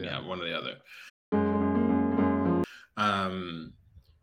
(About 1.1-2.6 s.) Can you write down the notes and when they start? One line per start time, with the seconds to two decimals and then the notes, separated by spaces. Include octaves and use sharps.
1.32 F#2 G#3
1.53 G#3
1.60 F#2
1.75 A#3
1.89 F#2
2.12 A#3
2.17 F#2 G#3
2.45 F3